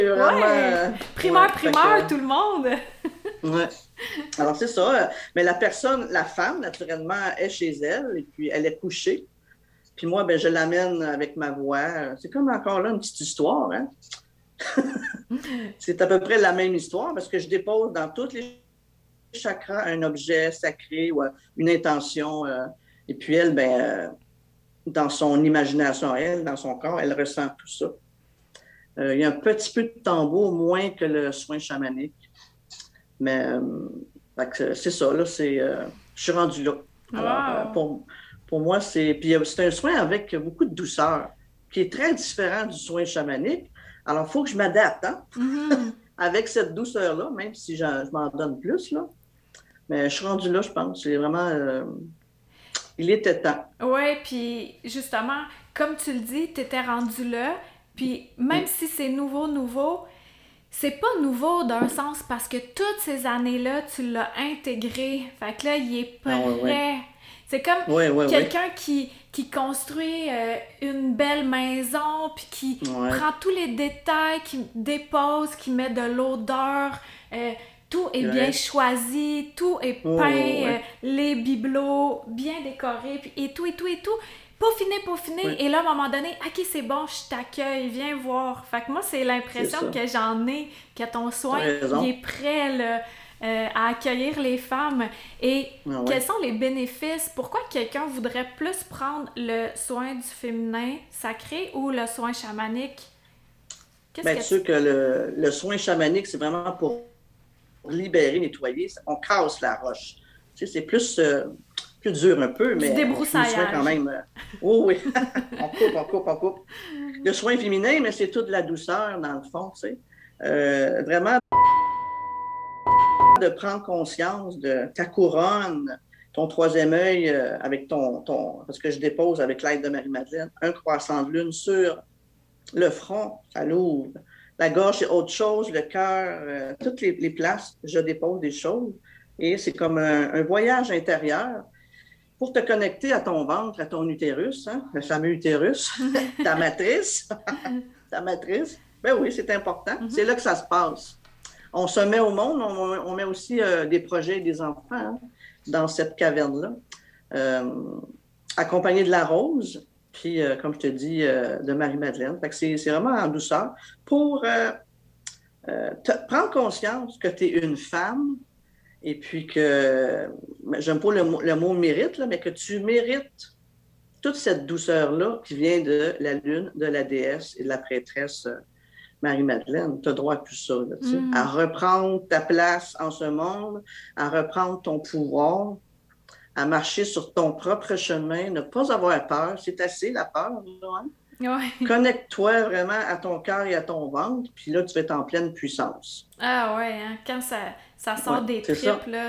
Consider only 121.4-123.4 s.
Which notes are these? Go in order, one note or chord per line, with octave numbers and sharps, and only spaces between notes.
B5
B5
B5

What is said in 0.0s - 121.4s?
vraiment... Ouais. Primeur, primeur, tout le monde. ouais. Alors, c'est ça. Mais la personne, la femme, naturellement, est chez elle et puis elle est couchée. Puis moi, ben, je l'amène avec ma voix. C'est comme encore là une petite histoire. Hein? c'est à peu près la même histoire parce que je dépose dans tous les chakras un objet sacré ou une intention. Euh, et puis elle, ben, euh, dans son imagination, elle, dans son corps, elle ressent tout ça. Euh, il y a un petit peu de tambour, moins que le soin chamanique. Mais c'est ça, là, c'est. je suis rendu là. pour, pour moi, c'est. Puis c'est un soin avec beaucoup de douceur, qui est très différent du soin chamanique alors, il faut que je m'adapte hein? mm-hmm. avec cette douceur-là, même si je m'en donne plus. Là. Mais je suis rendue là, je pense. C'est vraiment. Euh, il était temps. Oui, puis justement, comme tu le dis, tu étais rendu là. Puis même mm. si c'est nouveau, nouveau, c'est pas nouveau d'un sens parce que toutes ces années-là, tu l'as intégré. Fait que là, il est ah prêt. C'est comme quelqu'un qui, qui construit euh, une belle maison, puis qui prend tous les détails, qui dépose, qui met de l'odeur. Euh, tout est bien choisi, tout est peint, euh, les bibelots bien décorés, puis, et tout, et tout, et tout. Peaufiné, peaufiné. Et là, à un moment donné, OK, c'est bon, je t'accueille, viens voir. Fait que moi, c'est l'impression que j'en ai, que ton soin, il est prêt, là. Euh, à accueillir les femmes. Et ah quels sont les bénéfices? Pourquoi quelqu'un voudrait plus prendre le soin du féminin sacré ou le soin chamanique? Bien sûr que le, le, soin chamanique, c'est vraiment pour libérer, nettoyer. On casse la roche. Tu sais, c'est plus, euh, plus dur un peu, mais débroussaillage. quand même. Euh, oh oui, on coupe, on coupe, on coupe. Le soin féminin, mais c'est toute la douceur, dans le fond, tu sais. Euh, vraiment